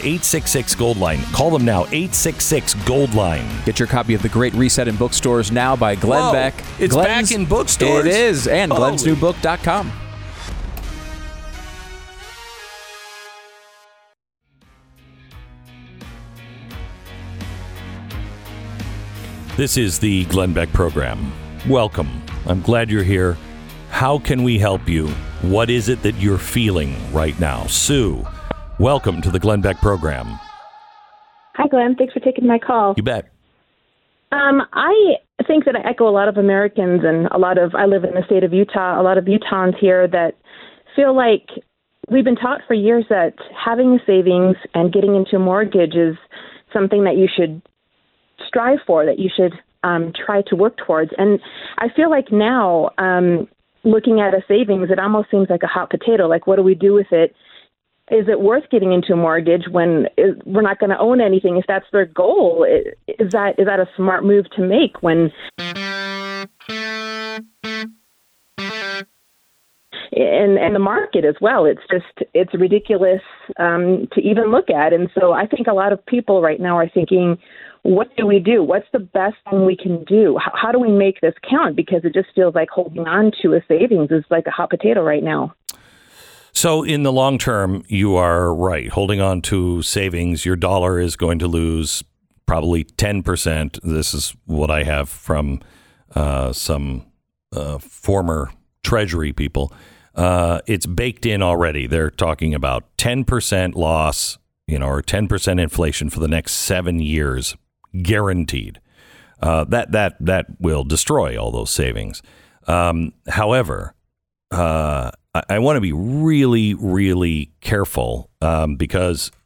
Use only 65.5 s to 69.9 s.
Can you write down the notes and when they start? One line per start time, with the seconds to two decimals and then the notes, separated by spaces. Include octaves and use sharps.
65.59 F3
65.76 G3
66.69 A3
67.65 A3
68.59 G3
68.70 A3
68.82 G3